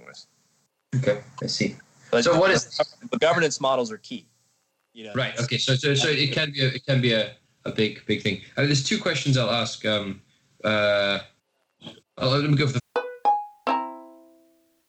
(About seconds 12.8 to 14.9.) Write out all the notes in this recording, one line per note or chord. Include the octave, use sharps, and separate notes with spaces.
B4
G#5
C4 E4 A#5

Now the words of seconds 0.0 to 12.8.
with okay i see but so what is the governance models are key you know right okay so so, so it can be a, it can be a, a big big thing uh, there's two questions i'll ask um uh I'll, let me go for the